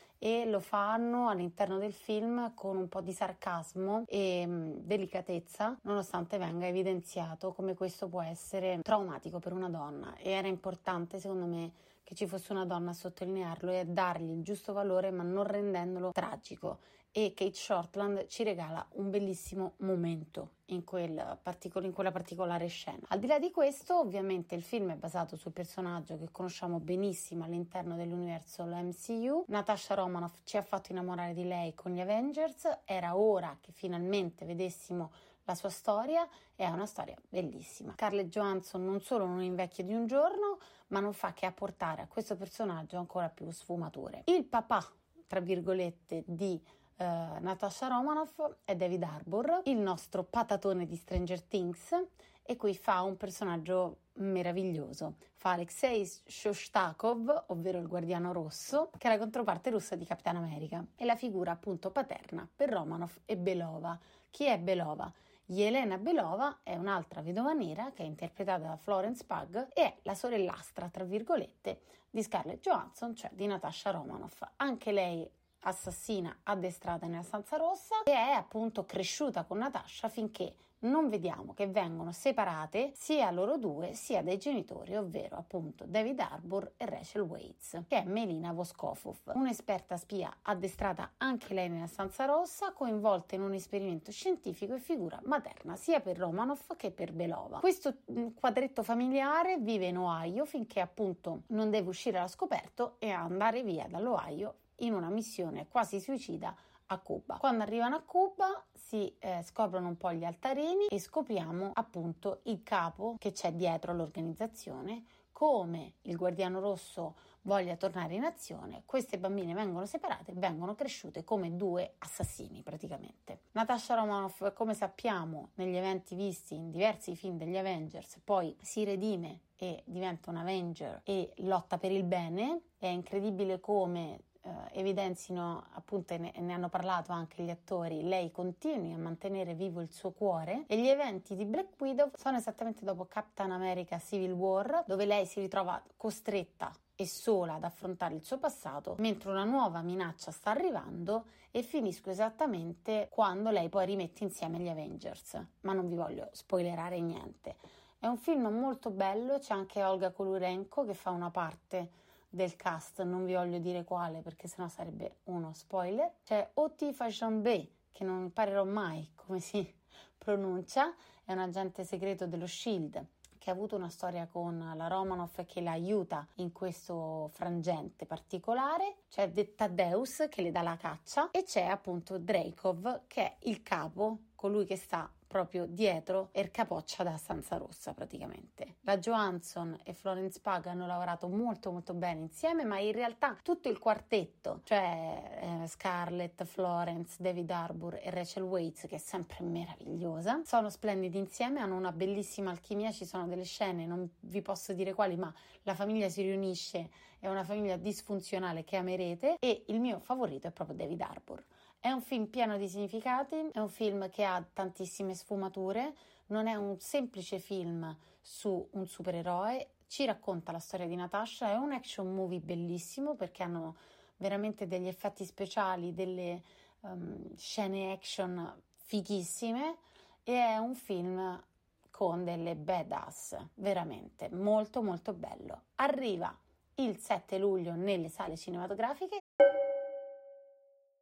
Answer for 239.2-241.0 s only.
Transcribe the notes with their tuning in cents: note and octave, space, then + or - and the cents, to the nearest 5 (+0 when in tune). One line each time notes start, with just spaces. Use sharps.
C#5 +0 G5 +0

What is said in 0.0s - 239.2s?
e lo fanno all'interno del film con un po' di sarcasmo e mh, delicatezza, nonostante venga evidenziato come questo può essere traumatico per una donna. E era importante secondo me che ci fosse una donna a sottolinearlo e a dargli il giusto valore ma non rendendolo tragico e Kate Shortland ci regala un bellissimo momento in, quel particol- in quella particolare scena. Al di là di questo, ovviamente il film è basato sul personaggio che conosciamo benissimo all'interno dell'universo MCU. Natasha Romanoff ci ha fatto innamorare di lei con gli Avengers, era ora che finalmente vedessimo la sua storia è una storia bellissima. Scarlett Johansson non solo non invecchia di un giorno, ma non fa che apportare a questo personaggio ancora più sfumature. Il papà, tra virgolette, di uh, Natasha Romanoff è David Harbour, il nostro patatone di Stranger Things, e qui fa un personaggio meraviglioso. Fa Alexei Shostakov, ovvero il guardiano rosso, che è la controparte russa di Capitan America, e la figura appunto paterna per Romanov e Belova. Chi è Belova? Yelena Belova è un'altra vedova nera che è interpretata da Florence Pugh e è la sorellastra, tra virgolette, di Scarlett Johansson, cioè di Natasha Romanoff. Anche lei assassina addestrata nella stanza rossa e è appunto cresciuta con Natasha finché non vediamo che vengono separate sia loro due sia dai genitori, ovvero appunto David Harbour e Rachel Waits, che è Melina Voskofov, un'esperta spia addestrata anche lei nella stanza rossa, coinvolta in un esperimento scientifico e figura materna sia per Romanov che per Belova. Questo mm, quadretto familiare vive in Ohio finché appunto non deve uscire allo scoperto e andare via dall'Ohio in una missione quasi suicida a Cuba. Quando arrivano a Cuba si eh, scoprono un po' gli altarini e scopriamo appunto il capo che c'è dietro all'organizzazione, come il guardiano rosso voglia tornare in azione, queste bambine vengono separate e vengono cresciute come due assassini praticamente. Natasha Romanoff, come sappiamo negli eventi visti in diversi film degli Avengers, poi si redime e diventa un Avenger e lotta per il bene. È incredibile come eh, evidenzino, appunto ne, ne, hanno parlato anche gli attori, lei continui a mantenere vivo il suo cuore e gli eventi di Black Widow sono esattamente dopo Captain America Civil War, dove lei si ritrova costretta e sola ad affrontare il suo passato, mentre una nuova minaccia sta arrivando e finisco esattamente quando lei poi rimette insieme gli Avengers. Ma non vi voglio spoilerare niente. È un film molto bello, c'è anche Olga Kolurenko che fa una parte del cast, non vi voglio dire quale perché sennò sarebbe uno spoiler. C'è Oti Fashionbe, che non imparerò mai come si pronuncia, è un agente segreto dello Shield che ha avuto una storia con la Romanoff che la aiuta in questo frangente particolare. C'è Tadeus che le dà la caccia e c'è appunto Dreykov che è il capo colui che sta proprio dietro il capoccia da stanza rossa praticamente. La Johansson e Florence Pug hanno lavorato molto molto bene insieme, ma in realtà tutto il quartetto, cioè eh, Scarlett, Florence, David Harbour e Rachel Waits, che è sempre meravigliosa, sono splendidi insieme, hanno una bellissima alchimia, ci sono delle scene, non vi posso dire quali, ma la famiglia si riunisce, è una famiglia disfunzionale che amerete e il mio favorito è proprio David Harbour. È un film pieno di significati, è un film che ha tantissime sfumature, non è un semplice film su un supereroe, ci racconta la storia di Natasha, è un action movie bellissimo perché hanno veramente degli effetti speciali, delle um, scene action fighissime e è un film con delle badass, veramente molto molto bello. Arriva il 7 luglio nelle sale cinematografiche